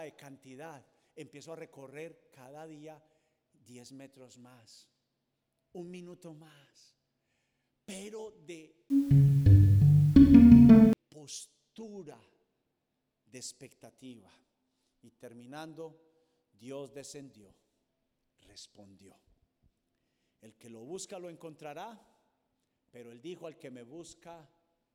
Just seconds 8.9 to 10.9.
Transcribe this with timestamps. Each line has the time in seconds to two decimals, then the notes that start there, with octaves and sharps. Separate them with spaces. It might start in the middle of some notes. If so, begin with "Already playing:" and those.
Already playing: C#4
9.11 C#3
9.46 G2
9.81 D3
10.16 E2 C#4
10.34 A#3
10.51 C#3 A#3
10.69 A3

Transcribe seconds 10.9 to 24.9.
postura, de expectativa. Y terminando, Dios descendió, respondió. El que lo busca lo encontrará, pero él dijo al que me busca,